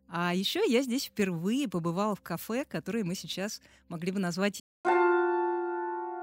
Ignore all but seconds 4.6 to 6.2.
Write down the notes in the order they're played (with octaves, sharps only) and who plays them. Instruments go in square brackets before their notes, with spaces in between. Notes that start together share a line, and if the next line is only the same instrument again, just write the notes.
[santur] F4 F#4 A5